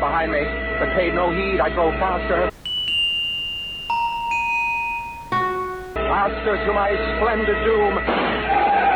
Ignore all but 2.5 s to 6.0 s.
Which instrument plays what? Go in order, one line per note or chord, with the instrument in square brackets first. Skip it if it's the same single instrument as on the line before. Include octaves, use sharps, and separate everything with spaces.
[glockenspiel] F#7
F7
A#5
D#7
[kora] F#4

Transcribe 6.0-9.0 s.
faster to my splendid doom.